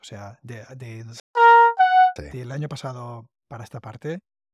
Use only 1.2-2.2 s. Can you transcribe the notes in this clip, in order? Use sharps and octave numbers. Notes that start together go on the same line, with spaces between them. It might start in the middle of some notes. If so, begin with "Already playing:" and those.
A#4
F#5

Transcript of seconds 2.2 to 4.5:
del año pasado para esta parte,